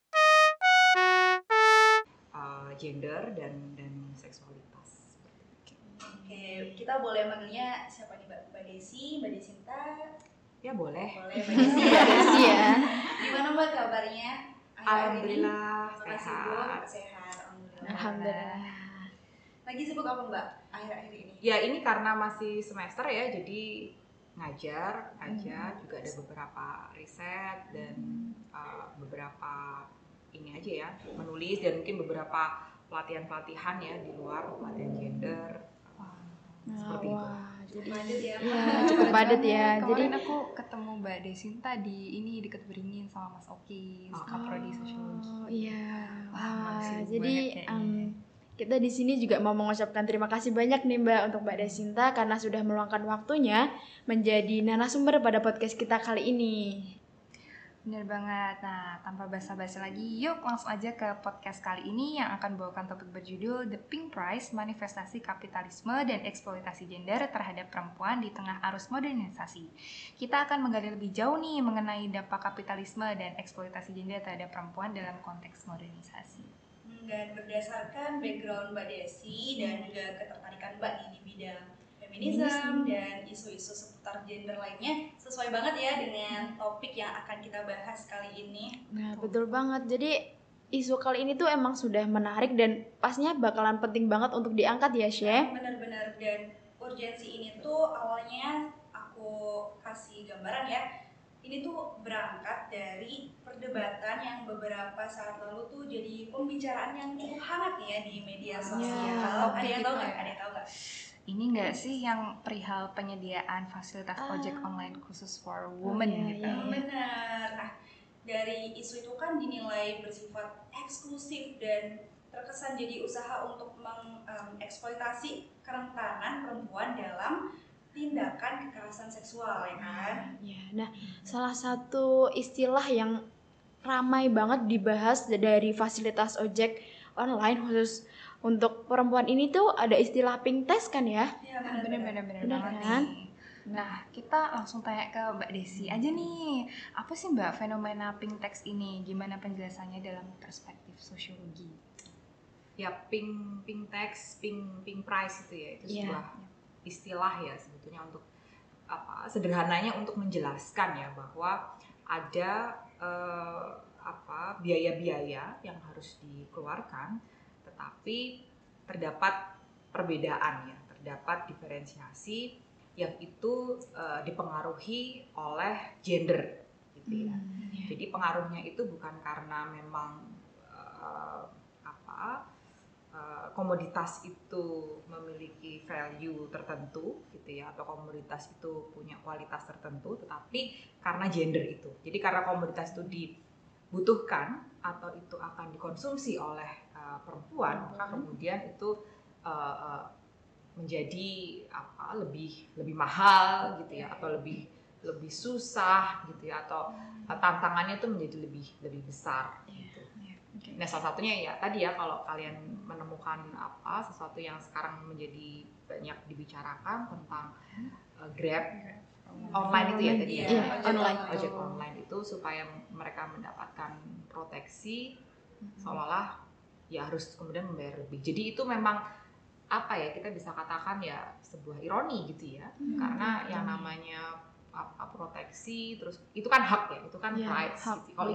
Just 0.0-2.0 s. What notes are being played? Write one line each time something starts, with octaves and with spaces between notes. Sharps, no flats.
D#5
F#5
F#4
A4